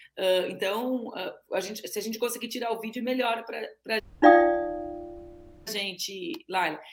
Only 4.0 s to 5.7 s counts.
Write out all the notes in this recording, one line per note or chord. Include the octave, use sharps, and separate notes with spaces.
D#4 F4 D5 F5 G5 D#6